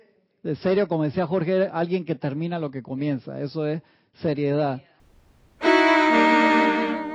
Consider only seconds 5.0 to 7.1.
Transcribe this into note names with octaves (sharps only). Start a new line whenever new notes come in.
D#4 E4 F#4
G3 A#3 D4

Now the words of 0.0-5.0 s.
De serio, como decía Jorge, alguien que termina lo que comienza. Eso es seriedad.